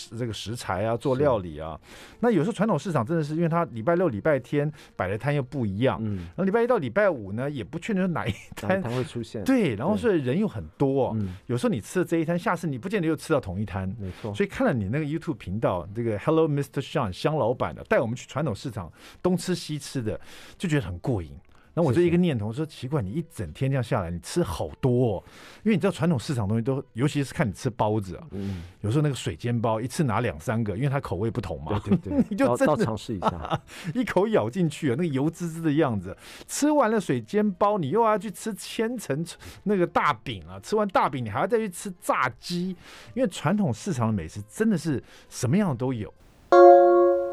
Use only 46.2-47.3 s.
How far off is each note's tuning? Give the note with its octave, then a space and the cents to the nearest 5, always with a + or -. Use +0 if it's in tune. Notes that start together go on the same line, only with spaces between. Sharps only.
F4 +10 C#5 -10 F5 +0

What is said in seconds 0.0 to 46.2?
这个食材啊，做料理啊。那有时候传统市场真的是，因为它礼拜六、礼拜天摆的摊又不一样，嗯，然后礼拜一到礼拜五呢，也不确定哪一摊摊会出现，对，然后所以人又很多，嗯。有时候你吃了这一摊，下次你不见得又吃到同一摊，没错。所以看了你那个 YouTube 频道，这个 Hello Mr. Sean 香老板的，带我们去传统市场 东吃西吃的，就觉得很过瘾。那我这一个念头说奇怪，你一整天这样下来，你吃好多，哦，因为你知道传统市场东西都，尤其是看你吃包子啊，嗯，有时候那个水煎包一次拿两三个，因为它口味不同嘛，对对对， 你就真的尝试一下，一口咬进去啊，那个油滋滋的样子，吃完了水煎包，你又要去吃千层那个大饼啊，吃完大饼你还要再去吃炸鸡，因为传统市场的美食真的是什么样的都有。